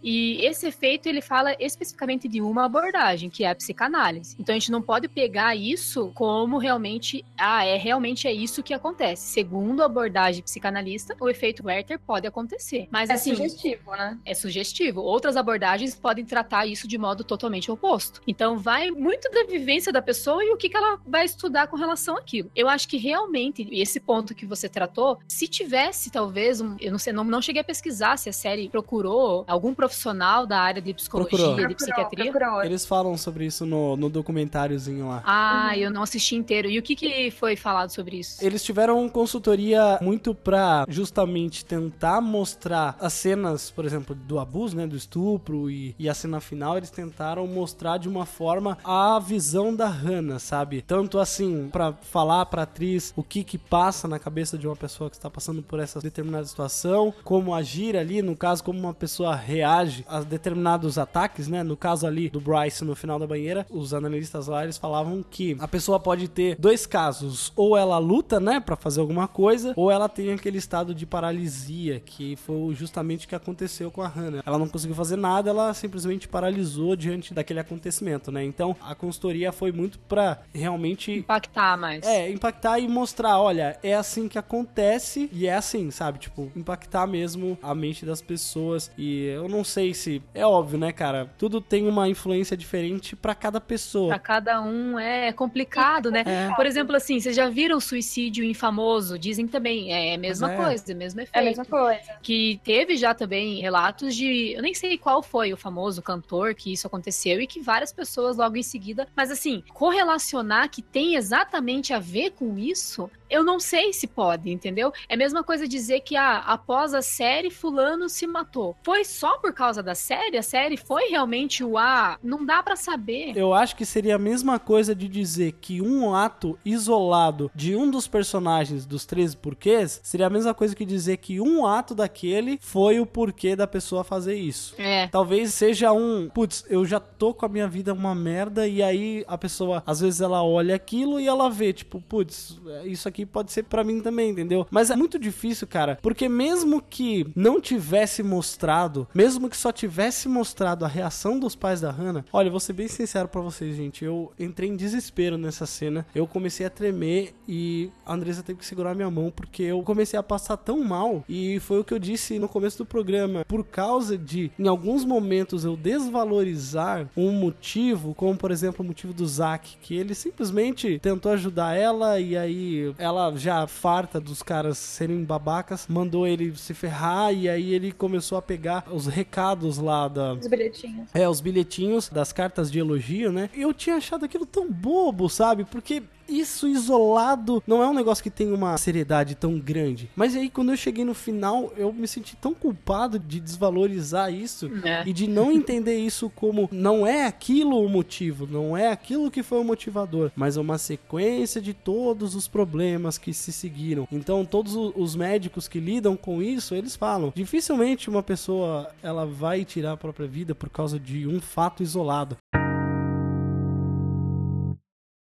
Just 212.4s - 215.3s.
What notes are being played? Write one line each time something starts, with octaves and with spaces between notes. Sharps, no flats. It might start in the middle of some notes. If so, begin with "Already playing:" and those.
F#2 C#3 D#4 A#4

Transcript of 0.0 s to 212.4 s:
E esse efeito, ele fala especificamente de uma abordagem, que é a psicanálise. Então a gente não pode pegar isso como realmente, ah, é realmente é isso que acontece. Segundo a abordagem psicanalista, o efeito Werther pode acontecer. Mas É assim, sugestivo, né? é sugestivo. Outras abordagens podem tratar isso de modo totalmente oposto. Então vai muito da vivência da pessoa e o que, que ela vai estudar com relação àquilo. Eu acho que realmente, esse ponto que você tratou, se tivesse talvez, um, eu não sei, não, não cheguei a pesquisar se a série procurou algum profissional da área de psicologia, Procurou. de psiquiatria. Procurou. Eles falam sobre isso no, no documentáriozinho lá. Ah, eu não assisti inteiro. E o que, que foi falado sobre isso? Eles tiveram consultoria muito pra justamente tentar mostrar as cenas, por exemplo, do abuso, né, do estupro e, e a cena final, eles tentaram mostrar de uma forma a visão da Hannah, sabe? Tanto assim, pra falar pra atriz o que que passa na cabeça de uma pessoa que está passando por essa determinada situação, como agir ali, no caso, como uma pessoa reage a determinados ataques, né? No caso ali do Bryce no final da banheira, os analistas lá, eles falavam que a pessoa pode ter dois casos, ou ela luta, né, Pra fazer alguma coisa, ou ela tem aquele estado de paralisia, que foi justamente o que aconteceu com a Hannah. Ela não conseguiu fazer nada, ela simplesmente paralisou diante daquele acontecimento, né? Então, a consultoria foi muito pra realmente Impactar mais. é, impactar e mostrar, olha, é assim que acontece e é assim, sabe? Tipo, impactar mesmo a mente das pessoas. E eu não sei se. É óbvio, né, cara? Tudo tem uma influência diferente pra cada pessoa. Pra cada um é complicado, né? É. Por exemplo, assim, vocês já viram suicídio infamoso? Dizem também, é a mesma é. coisa, o mesmo efeito. É a mesma coisa. Que teve já também relatos de. Eu nem sei qual foi o famoso cantor que isso aconteceu e que várias pessoas logo em seguida. Mas assim, correlacionar que tem exatamente a ver com isso, eu não sei se pode, entendeu? É a mesma coisa dizer que ah, após a série, Fulano se matou. Foi só por causa da série? A série foi realmente o A? Não dá pra saber. Eu acho que seria a mesma coisa de dizer que um ato isolado de um dos personagens dos 13 porquês seria a mesma coisa que dizer que um ato daquele foi o porquê da pessoa fazer isso. É. Talvez seja um, putz, eu já tô com a minha vida uma merda e aí a pessoa, às vezes ela olha aquilo e ela vê, tipo, putz, isso aqui pode ser pra mim também, entendeu? Mas é muito difícil, cara, porque mesmo que não tivesse mostrado, mesmo que só tivesse mostrado a reação dos pais da Hannah, olha, vou ser bem sincero pra vocês, gente, eu entrei em desespero nessa cena, eu comecei a tremer e a Andressa teve que segurar minha mão porque eu comecei a passar tão mal e foi o que eu disse no começo do programa, por causa de em alguns momentos eu desvalorizar um motivo, como por exemplo o motivo do Zack, que ele simplesmente tentou ajudar ela e aí ela já farta dos caras serem babacas, mandou ele se ferrar e aí ele começou a pegar os recados lá da Os bilhetinhos. é, os bilhetinhos das cartas de elogio, né? Eu tinha achado aquilo tão bobo, sabe? Porque isso isolado não é um negócio que tem uma seriedade tão grande. Mas aí, quando eu cheguei no final, eu me senti tão culpado de desvalorizar isso É. e de não entender isso como não é aquilo o motivo, não é aquilo que foi o motivador, mas é uma sequência de todos os problemas que se seguiram. Então, todos os médicos que lidam com isso, eles falam: dificilmente uma pessoa ela vai tirar a própria vida por causa de um fato isolado.